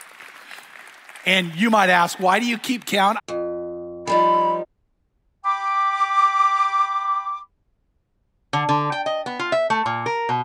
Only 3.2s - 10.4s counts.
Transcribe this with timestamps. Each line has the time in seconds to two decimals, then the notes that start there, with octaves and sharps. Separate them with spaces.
3.28 F2
4.07 F3 G3 D#4 B5
5.44 G5 B5 D6
8.53 D3
8.69 D3
8.92 G5
9.06 D#5
9.26 B3
9.39 F4
9.52 E5
9.70 A3
9.86 A#2
10.06 A#4
10.29 B2